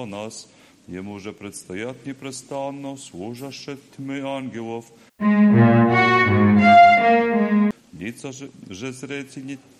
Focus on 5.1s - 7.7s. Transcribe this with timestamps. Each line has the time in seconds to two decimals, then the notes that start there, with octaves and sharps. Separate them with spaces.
5.22 G#3
5.54 A#2
5.90 F#4
6.30 G#2
6.60 F5
7.01 A#3
7.33 G#3